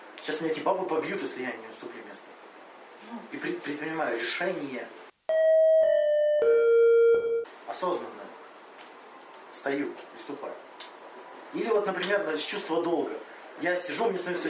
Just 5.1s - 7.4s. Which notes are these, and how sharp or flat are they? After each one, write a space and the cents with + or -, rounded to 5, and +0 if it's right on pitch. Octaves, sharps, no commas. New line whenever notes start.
D#5 +45
D5 +30
A#4 -10